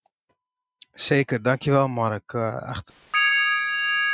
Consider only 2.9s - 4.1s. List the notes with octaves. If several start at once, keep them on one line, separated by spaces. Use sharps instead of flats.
D#6 G#6 C#7 D7 F7